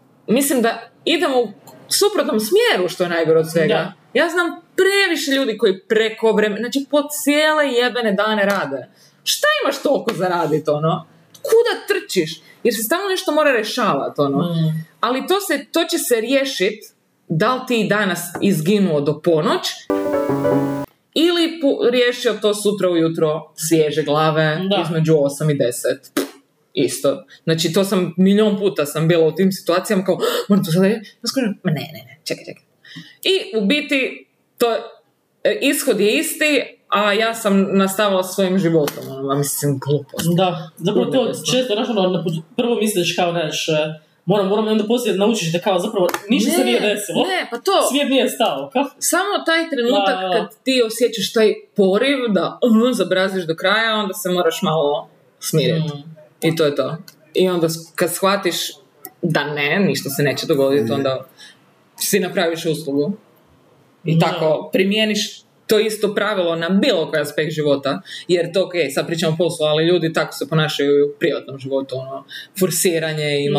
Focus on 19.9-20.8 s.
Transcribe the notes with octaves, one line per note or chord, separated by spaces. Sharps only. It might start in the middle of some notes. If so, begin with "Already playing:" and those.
Already playing: D4 G4 B4
D4
A4 C#5
C#3
B4 D5
C#3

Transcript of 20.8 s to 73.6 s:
ili pu- riješio to sutra ujutro svježe glave Da. između 8 i 10. Isto. Znači, to sam, milion puta sam bila u tim situacijama kao, "Ah, moram to sada, ma ne, ne, ne, čekaj, čekaj. I u biti, to, e, ishod je isti, a ja sam nastavila svojim životom, ono, mislim, glupost. Da, zapravo to često, znaš, ono, prvo misliš kao, znaš, e, moram, moram onda poslije naučiš da kao zapravo ništa se Ne, nije desilo. Ne, pa to, Svijet nije stao, kao? samo taj trenutak Da, kad ti osjećaš taj poriv da uh, zabraziš do kraja, onda se moraš malo smiriti. Mm. I to je to. I onda kad shvatiš da ne, ništa se neće dogoditi, onda si napraviš uslugu. I tako primijeniš to isto pravilo na bilo koji aspekt života, jer to, ok, sad pričamo o poslu, ali ljudi tako se ponašaju i u privatnom životu, ono, forsiranje i Da.